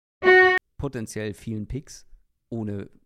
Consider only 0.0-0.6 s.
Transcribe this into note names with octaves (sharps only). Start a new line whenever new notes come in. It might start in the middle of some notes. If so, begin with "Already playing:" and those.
F#4